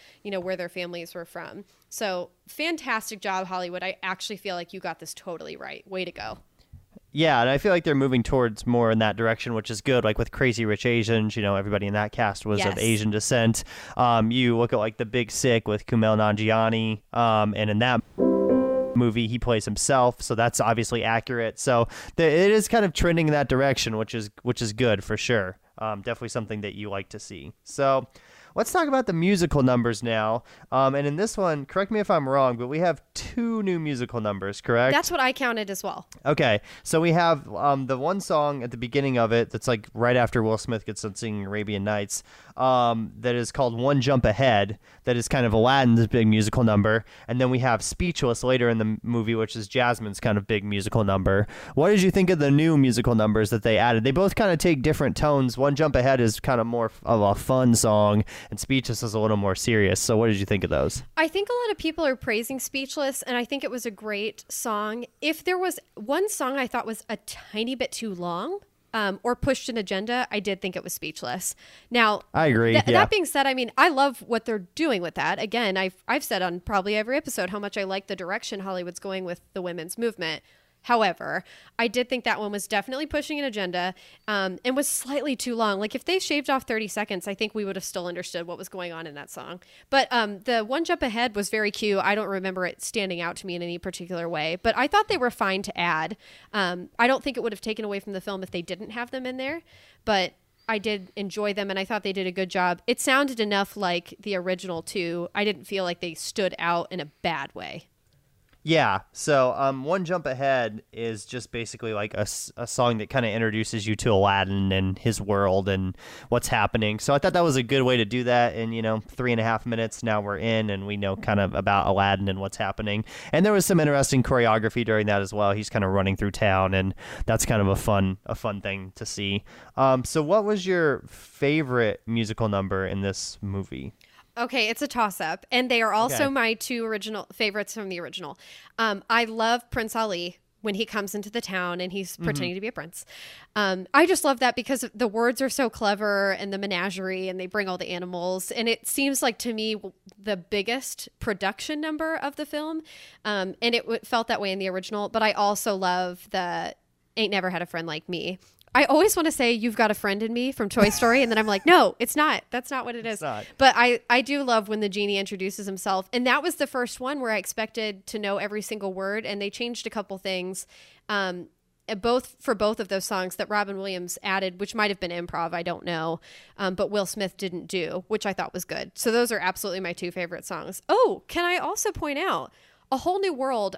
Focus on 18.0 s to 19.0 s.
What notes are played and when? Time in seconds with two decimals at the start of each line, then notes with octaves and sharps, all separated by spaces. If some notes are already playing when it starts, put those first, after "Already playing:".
18.18 G3 C4 E4
18.49 C4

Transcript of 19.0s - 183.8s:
movie he plays himself, so that's obviously accurate. So the, it is kind of trending in that direction, which is which is good for sure. Um, definitely something that you like to see. So let's talk about the musical numbers now. Um, and in this one, correct me if I'm wrong, but we have two new musical numbers, correct? That's what I counted as well. Okay, so we have um, the one song at the beginning of it that's like right after Will Smith gets done singing Arabian Nights um, that is called One Jump Ahead, that is kind of Aladdin's big musical number. And then we have Speechless later in the movie, which is Jasmine's kind of big musical number. What did you think of the new musical numbers that they added? They both kind of take different tones. One Jump Ahead is kind of more of a fun song, and Speechless is a little more serious. So, what did you think of those? I think a lot of people are praising Speechless, and I think it was a great song. If there was one song I thought was a tiny bit too long, um, or pushed an agenda, I did think it was speechless. Now, I agree. th- yeah. That being said, I mean, I love what they're doing with that. Again, I've I've said on probably every episode how much I like the direction Hollywood's going with the women's movement. However, I did think that one was definitely pushing an agenda um, and was slightly too long. Like if they shaved off 30 seconds, I think we would have still understood what was going on in that song. But um, the one jump ahead was very cute. I don't remember it standing out to me in any particular way, but I thought they were fine to add. Um, I don't think it would have taken away from the film if they didn't have them in there, but I did enjoy them and I thought they did a good job. It sounded enough like the original too. I didn't feel like they stood out in a bad way. Yeah. So, um, one jump ahead is just basically like a, a song that kind of introduces you to Aladdin and his world and what's happening. So I thought that was a good way to do that. In you know three and a half minutes, now we're in and we know kind of about Aladdin and what's happening. And there was some interesting choreography during that as well. He's kind of running through town, and that's kind of a fun a fun thing to see. Um, so what was your favorite musical number in this movie? Okay, it's a toss up. And they are also Okay. my two original favorites from the original. Um, I love Prince Ali when he comes into the town and he's pretending to be a prince. Um, I just love that because the words are so clever and the menagerie and they bring all the animals. And it seems like to me the biggest production number of the film. Um, and it w- felt that way in the original. But I also love the Ain't Never Had a Friend Like Me. I always want to say you've got a friend in me from Toy Story, and then I'm like, no, it's not. That's not what it is. But I, I do love when the genie introduces himself. And that was the first one where I expected to know every single word. And they changed a couple things. Um, uh, both for both of those songs that Robin Williams added, which might have been improv, I don't know, um, but Will Smith didn't do, which I thought was good. So those are absolutely my two favorite songs. Oh, can I also point out a whole new world?